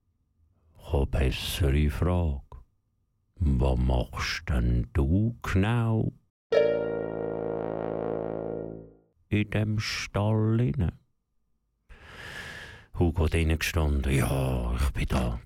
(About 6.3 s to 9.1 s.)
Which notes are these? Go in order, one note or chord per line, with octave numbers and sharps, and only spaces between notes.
A1 A4 A#4 C#5 D5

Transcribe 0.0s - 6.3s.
ich habe bessere Frage. Was machst denn du genau